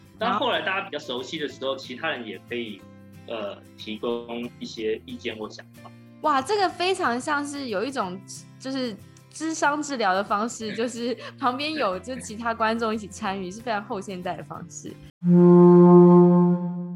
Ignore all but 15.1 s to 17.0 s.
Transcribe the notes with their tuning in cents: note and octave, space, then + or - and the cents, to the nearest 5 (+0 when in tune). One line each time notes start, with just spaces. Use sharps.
F3 +10